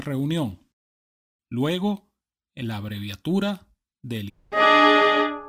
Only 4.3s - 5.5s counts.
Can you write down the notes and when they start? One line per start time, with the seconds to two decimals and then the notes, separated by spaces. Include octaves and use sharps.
4.54 D4 G#4 D#5